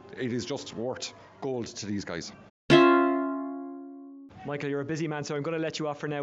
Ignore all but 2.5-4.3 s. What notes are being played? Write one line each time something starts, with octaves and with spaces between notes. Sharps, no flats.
C#4 F4 E5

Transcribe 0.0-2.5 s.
It is just worth gold to these guys.